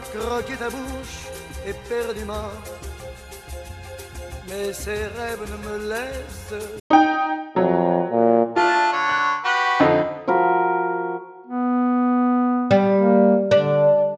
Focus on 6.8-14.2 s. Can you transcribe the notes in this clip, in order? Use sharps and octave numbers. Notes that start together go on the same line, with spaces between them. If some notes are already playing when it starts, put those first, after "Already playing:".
D#4 G5
F2 F#3
A#2
A3 D4 F4 A5
D3 C#5
F#6
F#4 G4 B4
F2 D3 D#4
F3 F#4 A#4 B5
B3
G3
A#3
D3 D4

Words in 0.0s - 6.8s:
croquer ta bouche éperdument. Mais ces rêves ne me laissent